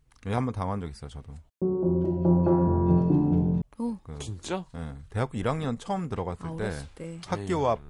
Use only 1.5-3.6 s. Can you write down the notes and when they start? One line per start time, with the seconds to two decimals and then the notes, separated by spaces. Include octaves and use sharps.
1.62 F#3
1.83 F2
2.04 F2
2.25 F2
2.46 F2
2.67 F1
2.89 F1
3.10 D3
3.31 F1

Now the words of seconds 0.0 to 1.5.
음. 한번 당한 적 있어요, 저도.